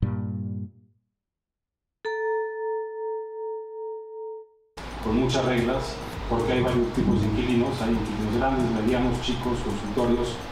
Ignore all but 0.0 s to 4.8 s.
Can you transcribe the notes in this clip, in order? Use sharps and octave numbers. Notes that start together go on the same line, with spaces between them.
G2 A#2 G3
A4 A#5